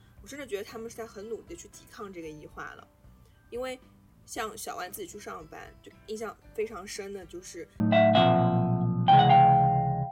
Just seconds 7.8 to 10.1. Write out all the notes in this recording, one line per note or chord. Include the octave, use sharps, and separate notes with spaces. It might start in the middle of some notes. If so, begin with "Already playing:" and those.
Already playing: A2 F#3 D#4
E5 F#5
B1 A#2 F3 C4 E5 F#5
C#2 C3 E3 G#3 G5
F#5
F5 G5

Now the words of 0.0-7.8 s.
我甚至觉得他们是在很努力的去抵抗这个异化了，因为像小万自己去上班，就印象非常深的就是